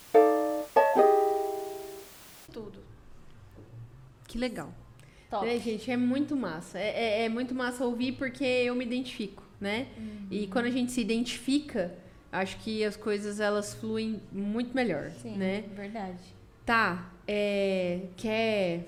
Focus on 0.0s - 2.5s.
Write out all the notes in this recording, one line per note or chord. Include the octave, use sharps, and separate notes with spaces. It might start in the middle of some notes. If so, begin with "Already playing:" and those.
D#4 A4 D5 F5
C#5 D#5 E5 A5
E4 G4 G#4 D#5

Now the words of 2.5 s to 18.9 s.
tudo. Que legal. Top. É, gente, é muito massa. É, é- é muito massa ouvir porque eu me identifico, né? E quando a gente se identifica, acho que as coisas elas fluem muito melhor, Sim, né? verdade. Tá, é, quer